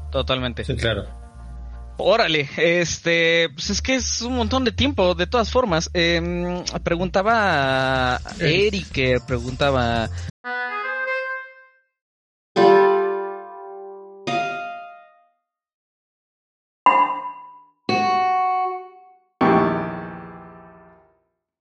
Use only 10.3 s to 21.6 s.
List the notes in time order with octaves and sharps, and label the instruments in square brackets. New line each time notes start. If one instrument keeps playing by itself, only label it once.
[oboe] B3
G#4
C5
C5
[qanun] G3 F4 G4 A4
D#5 F5
[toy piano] B5
[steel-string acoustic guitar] F#4
[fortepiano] A#1 E2 D#3 B3 G4 C#6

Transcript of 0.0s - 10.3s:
Totalmente. Sí, claro. Órale, este, pues es que es un montón de tiempo, de todas formas. Eh, preguntaba Eric, preguntaba